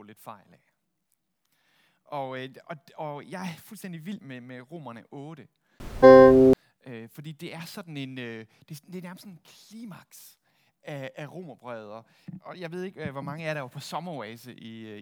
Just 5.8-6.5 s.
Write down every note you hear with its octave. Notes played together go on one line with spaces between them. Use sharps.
C3 C4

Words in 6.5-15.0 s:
Øh, fordi det er sådan en, øh, det, det er nærmest sådan en klimaks af, af romerbrevet. Og jeg ved ikke, øh, hvor mange af jer der var på sommeroase i, øh,